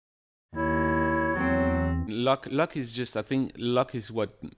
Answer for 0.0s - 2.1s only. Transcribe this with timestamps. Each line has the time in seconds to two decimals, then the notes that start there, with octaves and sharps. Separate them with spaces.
0.56 D#2 E4 C#5
1.35 E2 F#3 C4